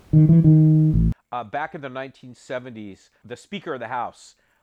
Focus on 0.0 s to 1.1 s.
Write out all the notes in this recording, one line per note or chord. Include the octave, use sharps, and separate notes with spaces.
D#3
E3
D#3
A1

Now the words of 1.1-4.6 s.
uh, back in the 1970s. The Speaker of the House,